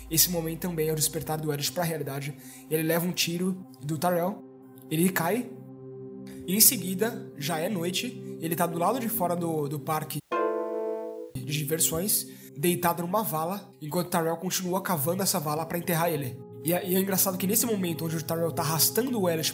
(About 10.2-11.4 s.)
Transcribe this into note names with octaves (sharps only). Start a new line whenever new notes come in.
A3 E4 F4 A4 B4 C5 D5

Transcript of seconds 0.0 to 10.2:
esse momento também é o despertar do Elliot para a realidade. Ele leva um tiro do Tyrell, ele cai, e em seguida, já é noite, ele tá do lado de fora do, do parque